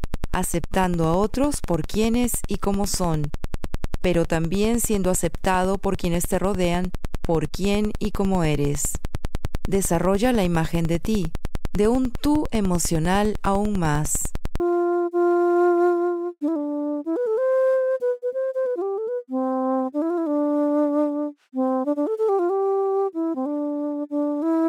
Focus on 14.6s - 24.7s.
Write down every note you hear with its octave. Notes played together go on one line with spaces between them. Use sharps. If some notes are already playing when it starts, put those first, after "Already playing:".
Already playing: F4
F4
D4
E4
D4
E4
B4
A4
C5
B4
B4
C5
C5
B4
F4
G4
A4
B4
C4
D4
E4
F4
E4
D4
C4
D4
D4
A4
A4
G4
F4
G4
E4
C4
D4
D4
E4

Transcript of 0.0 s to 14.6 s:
aceptando a otros por quienes y como son, pero también siendo aceptado por quienes te rodean por quién y cómo eres. Desarrolla la imagen de ti, de un tú emocional aún más,